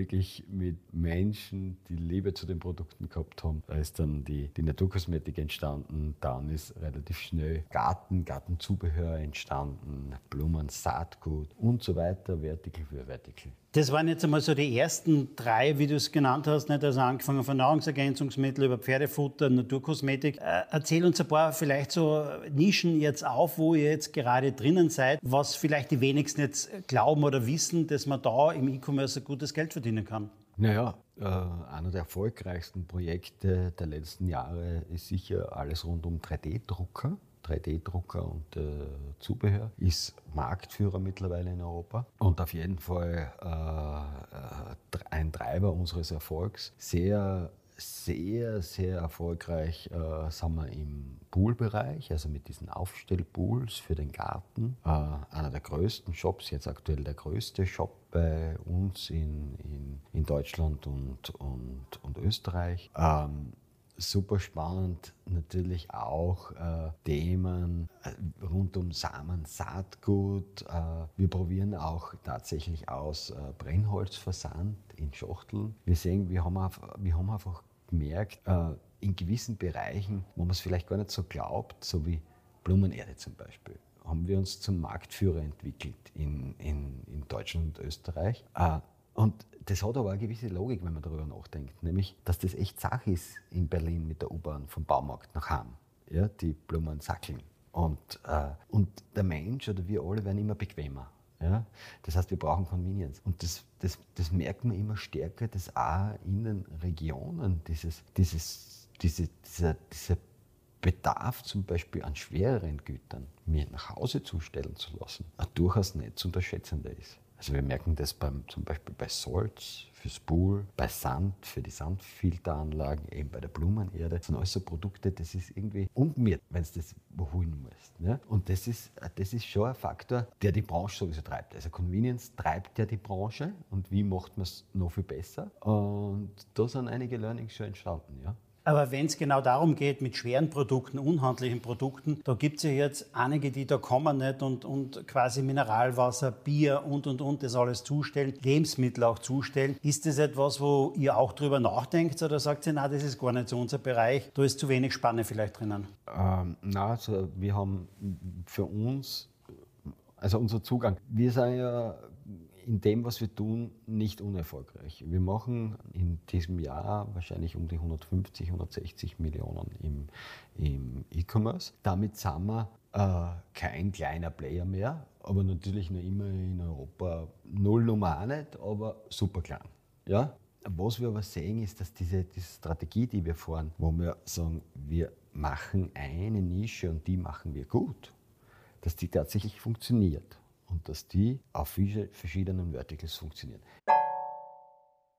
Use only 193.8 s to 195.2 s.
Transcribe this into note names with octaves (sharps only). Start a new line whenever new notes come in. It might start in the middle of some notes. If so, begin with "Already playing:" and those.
C#5 D5 F#5 A5 A#5 C#6